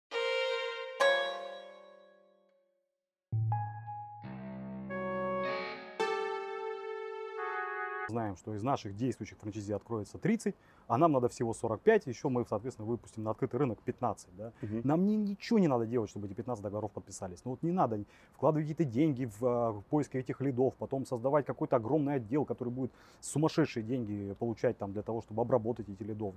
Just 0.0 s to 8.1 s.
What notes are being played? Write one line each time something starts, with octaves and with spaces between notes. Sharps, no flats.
A#4 C5
F3 G3 C#5 C#6
A2
G#5
C2
F#3 C#5
A3 D#5
G4 A4
F#4 G#4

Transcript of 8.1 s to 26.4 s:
знаем, что из наших действующих франчайзи откроется 30, а нам надо всего 45, еще мы, соответственно, выпустим на открытый рынок 15. Да? Угу. Нам не, ничего не надо делать, чтобы эти 15 договоров подписались. Ну вот не надо вкладывать какие-то деньги в, э, в поиск этих лидов, потом создавать какой-то огромный отдел, который будет сумасшедшие деньги получать там для того, чтобы обработать эти лидов.